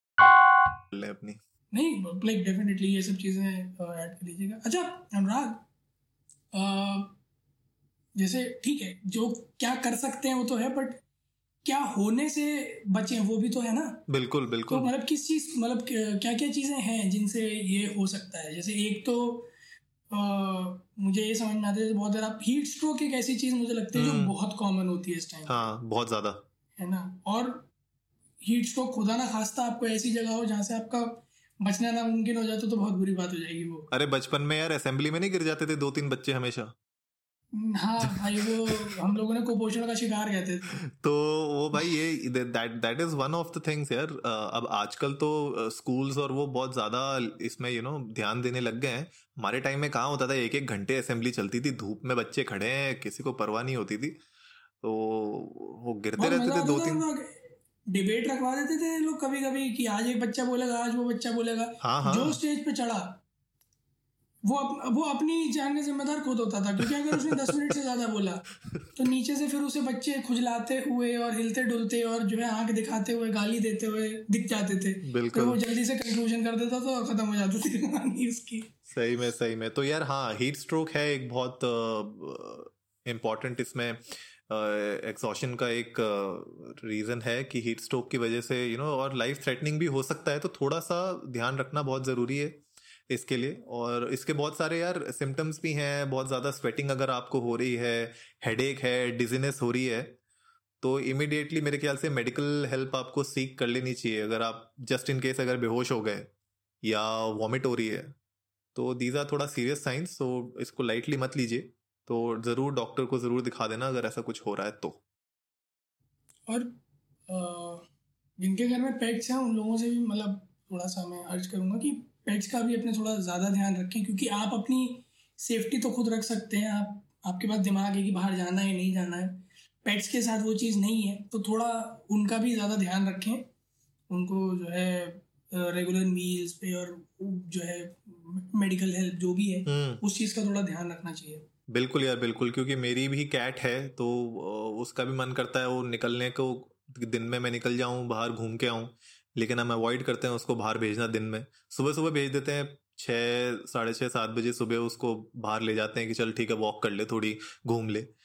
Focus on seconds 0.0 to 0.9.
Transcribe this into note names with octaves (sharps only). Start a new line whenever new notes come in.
F#5 G5 C6 C#6 F#6